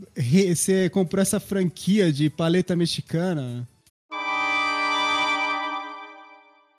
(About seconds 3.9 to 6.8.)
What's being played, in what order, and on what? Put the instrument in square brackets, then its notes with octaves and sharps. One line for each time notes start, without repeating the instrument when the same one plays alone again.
[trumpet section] D4 D#4 G#4 G5 B5 D6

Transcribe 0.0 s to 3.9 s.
Você comprou essa franquia de paleta mexicana?